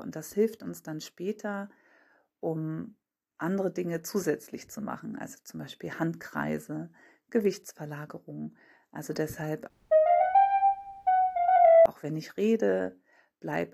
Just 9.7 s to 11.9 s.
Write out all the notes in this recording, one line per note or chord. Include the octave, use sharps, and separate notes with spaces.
D#5
F5
F#5
G5
F#5
F5
F#5
F5
E5